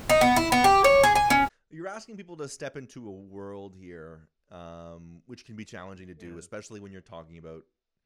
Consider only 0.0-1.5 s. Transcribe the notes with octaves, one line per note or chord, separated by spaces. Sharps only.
D#4
B3
E4
B3
G4
C#5
G#4
G#5
C#4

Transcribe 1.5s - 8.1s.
You're asking people to step into a world here, um, which can be challenging to do, Yeah. especially when you're talking about.